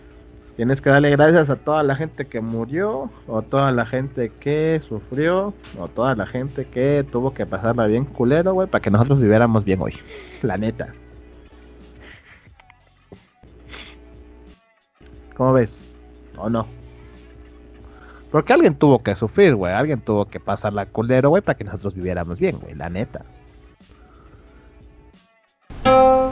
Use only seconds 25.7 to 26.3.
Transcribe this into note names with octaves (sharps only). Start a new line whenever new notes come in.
C4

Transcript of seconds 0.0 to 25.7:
Tienes que darle gracias a toda la gente que murió, o toda la gente que sufrió, o toda la gente que tuvo que pasarla bien culero, güey, para que nosotros viviéramos bien hoy. La neta. ¿Cómo ves? ¿O no? Porque alguien tuvo que sufrir, güey. Alguien tuvo que pasar la culero, güey, para que nosotros viviéramos bien, güey. La neta.